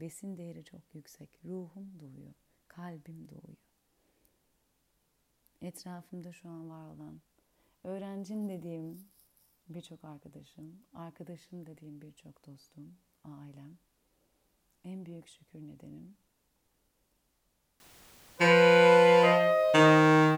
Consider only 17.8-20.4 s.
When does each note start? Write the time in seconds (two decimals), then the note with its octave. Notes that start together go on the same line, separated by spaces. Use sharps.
18.41 F3 B4
19.23 C5 D#5
19.74 D#3